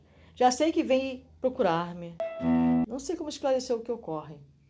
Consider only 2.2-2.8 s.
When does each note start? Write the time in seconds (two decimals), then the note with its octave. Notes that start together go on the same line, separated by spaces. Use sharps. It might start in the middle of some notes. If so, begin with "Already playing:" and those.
Already playing: E5
2.41 E2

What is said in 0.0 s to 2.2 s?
Já sei que vem procurar-me.